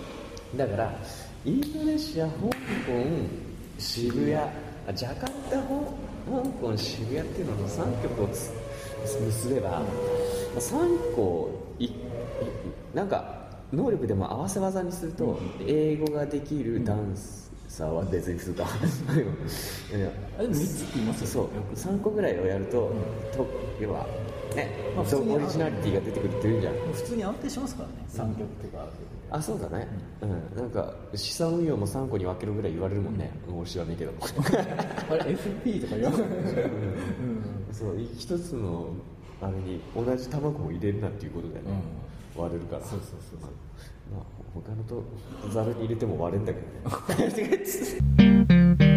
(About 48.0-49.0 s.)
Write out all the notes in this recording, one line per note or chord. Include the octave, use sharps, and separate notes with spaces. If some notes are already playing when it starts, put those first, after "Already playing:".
Already playing: C#2
G3 A#3
F3
D#3 G3